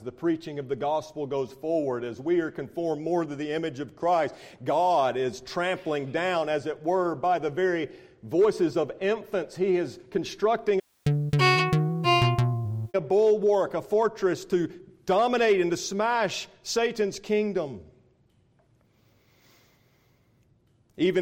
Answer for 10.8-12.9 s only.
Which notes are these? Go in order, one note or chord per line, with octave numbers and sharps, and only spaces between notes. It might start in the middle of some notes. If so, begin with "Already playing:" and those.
D3
D3
C#3 F#4
D#3
D#3
E3
C3 F4
B2
B2
A#2
G#2
A2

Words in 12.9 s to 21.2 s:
a bulwark, a fortress to dominate and to smash Satan's kingdom. Even